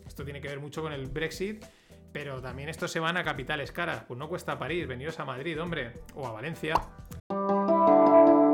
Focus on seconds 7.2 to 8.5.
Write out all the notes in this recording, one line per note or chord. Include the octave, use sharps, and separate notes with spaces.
G3
G3
E4
D3
E4
E4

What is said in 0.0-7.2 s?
Esto tiene que ver mucho con el Brexit, pero también estos se van a capitales caras. Pues no cuesta París, veniros a Madrid, hombre, o a Valencia.